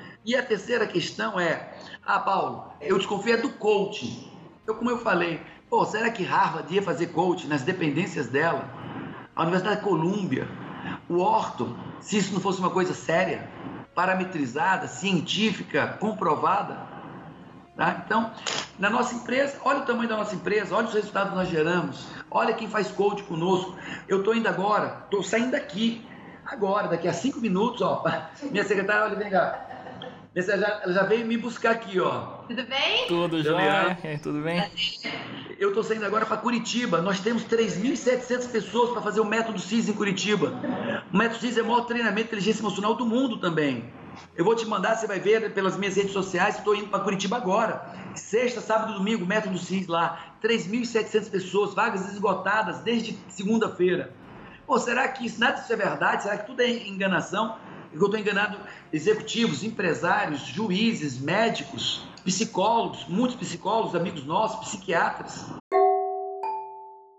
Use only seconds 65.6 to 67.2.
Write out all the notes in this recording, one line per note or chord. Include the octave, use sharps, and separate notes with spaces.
G4 E5 F#5
A5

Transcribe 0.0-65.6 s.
E a terceira questão é: ah, Paulo, eu desconfio é do coach. Eu, como eu falei, pô, será que Harvard ia fazer coach nas dependências dela? A Universidade de Colômbia, o Orton, se isso não fosse uma coisa séria, parametrizada, científica, comprovada. Tá? Então, na nossa empresa, olha o tamanho da nossa empresa, olha os resultados que nós geramos, olha quem faz coach conosco. Eu estou indo agora, estou saindo daqui, agora, daqui a cinco minutos, ó. Minha secretária, olha, vem cá. Ela já, ela já veio me buscar aqui, ó. Tudo bem? Tudo jóia? É, tudo bem? Eu estou saindo agora para Curitiba. Nós temos 3.700 pessoas para fazer o método CIS em Curitiba. O método CIS é o maior treinamento de inteligência emocional do mundo também. Eu vou te mandar, você vai ver pelas minhas redes sociais. Estou indo para Curitiba agora. Sexta, sábado e domingo, método CIS lá. 3.700 pessoas, vagas esgotadas desde segunda-feira. Pô, será que isso, nada disso é verdade? Será que tudo é enganação? eu estou enganando executivos, empresários, juízes, médicos, psicólogos, muitos psicólogos, amigos nossos, psiquiatras.